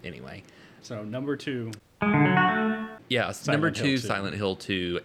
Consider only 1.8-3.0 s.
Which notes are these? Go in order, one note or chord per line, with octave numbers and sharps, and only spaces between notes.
G#3
D3
F#3
F#4
A3